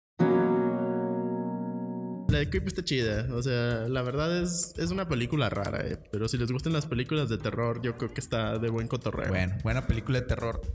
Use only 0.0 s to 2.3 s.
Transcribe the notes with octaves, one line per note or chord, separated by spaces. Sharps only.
B2 F#3 A#3 C#4 F#4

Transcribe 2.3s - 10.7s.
La de Creep está chida. O sea, la verdad es, es una película rara, eh. Pero si les gustan las películas de terror, yo creo que está de buen cotorreo. Bueno, buena película de terror.